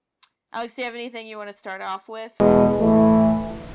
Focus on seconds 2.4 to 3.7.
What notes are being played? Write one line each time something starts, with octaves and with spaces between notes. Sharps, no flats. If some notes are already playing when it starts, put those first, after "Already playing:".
Already playing: E2 B2 G#3
A2 E3 A3